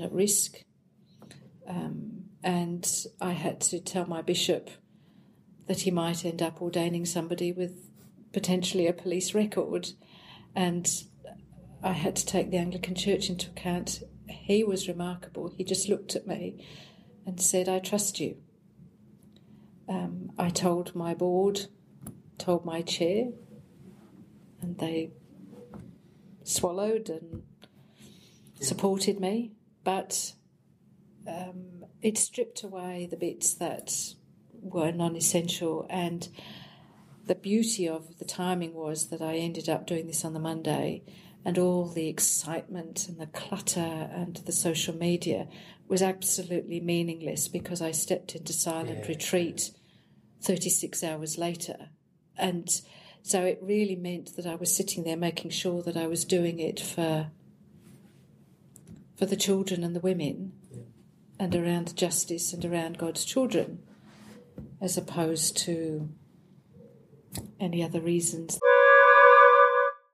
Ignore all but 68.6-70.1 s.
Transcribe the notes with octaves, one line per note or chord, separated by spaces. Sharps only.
B4 C#5 C6 D6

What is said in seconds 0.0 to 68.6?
at risk. Um, and I had to tell my bishop that he might end up ordaining somebody with potentially a police record. And I had to take the Anglican Church into account. He was remarkable. He just looked at me and said, I trust you. Um, I told my board, told my chair, and they swallowed and supported me. But um, it stripped away the bits that were non essential. And the beauty of the timing was that I ended up doing this on the Monday, and all the excitement and the clutter and the social media was absolutely meaningless because I stepped into silent yeah. retreat 36 hours later. And so it really meant that I was sitting there making sure that I was doing it for for the children and the women, yeah. and around justice and around God's children, as opposed to any other reasons